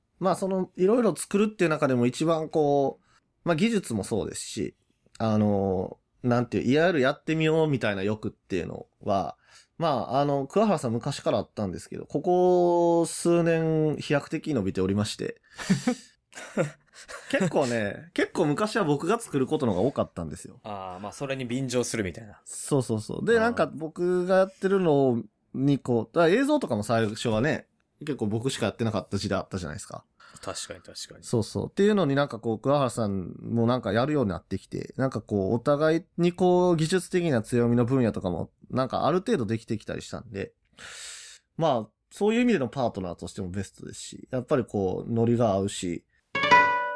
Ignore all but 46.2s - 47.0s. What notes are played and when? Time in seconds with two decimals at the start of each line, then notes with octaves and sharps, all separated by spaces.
46.35 C#5
46.43 D5
46.51 B4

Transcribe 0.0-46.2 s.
まあその、いろいろ作るっていう中でも一番こう、まあ技術もそうですし、あの、なんていう、いわゆるやってみようみたいな欲っていうのは、まああの、桑原さん昔からあったんですけど、ここ数年飛躍的に伸びておりまして、結構ね、結構昔は僕が作ることの方が多かったんですよ。ああ、まあそれに便乗するみたいな。そうそうそう。で、なんか僕がやってるのにこう、だ映像とかも最初はね、結構僕しかやってなかった時代あったじゃないですか。確かに確かに。そうそう。っていうのになんかこう、桑原さんもなんかやるようになってきて、なんかこう、お互いにこう、技術的な強みの分野とかも、なんかある程度できてきたりしたんで、まあ、そういう意味でのパートナーとしてもベストですし、やっぱりこう、ノリが合うし、